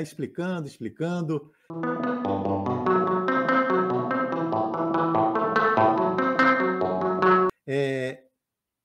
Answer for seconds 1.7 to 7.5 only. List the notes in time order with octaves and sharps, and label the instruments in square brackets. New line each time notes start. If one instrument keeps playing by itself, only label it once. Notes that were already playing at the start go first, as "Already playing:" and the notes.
Already playing: [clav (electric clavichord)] E3
B3
B3
G2
G2
B2
F#3
F#3
C4
C4
F#3
B2
C4
E3
A2
E3
E3
A2
A3
A3
A2
F#3
C4
C4
F#3
F#2
F#3
F#3